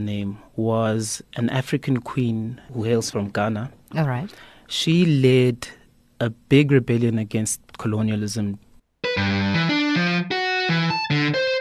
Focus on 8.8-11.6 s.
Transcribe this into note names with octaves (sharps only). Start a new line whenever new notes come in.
B4
G2
E3
D4
F3
F#4
E3
A5
D3
C5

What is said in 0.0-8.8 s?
name, was an African queen who hails from Ghana. All right. She led a big rebellion against colonialism